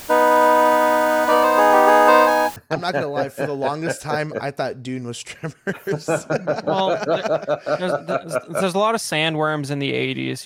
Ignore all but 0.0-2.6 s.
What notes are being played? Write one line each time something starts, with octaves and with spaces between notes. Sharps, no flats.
B3 D#4 B4
B3 D#4 D5
C5
G#4
G4
G#4
C5
G#5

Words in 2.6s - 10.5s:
I'm not gonna lie. For the longest time, I thought Dune was Tremors. well, there's, there's, there's, a lot of sandworms in the '80s.